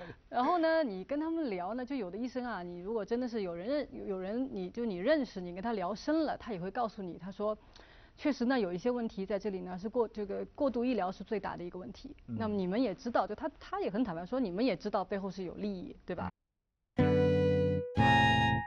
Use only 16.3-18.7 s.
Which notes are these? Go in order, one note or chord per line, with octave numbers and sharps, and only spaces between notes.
F#2 D3 B3 B4
E1 A2 C3 G#5 A#5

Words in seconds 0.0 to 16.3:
然后呢，你跟他们聊呢，就有的医生啊，你如果真的是有人认有有人，你就你认识，你跟他聊深了，他也会告诉你，他说，确实呢有一些问题在这里呢是过这个过度医疗是最大的一个问题。那么你们也知道，就他他也很坦白说，你们也知道背后是有利益，对吧？